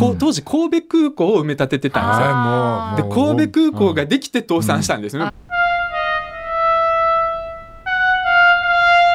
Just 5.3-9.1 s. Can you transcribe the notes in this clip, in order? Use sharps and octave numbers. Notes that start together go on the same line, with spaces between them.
F5
D#5
E5
F#5
F5
F5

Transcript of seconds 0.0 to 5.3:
こう当時神戸空港を埋め立ててたんですよ。あで神戸空港ができて倒産したんですね、うん。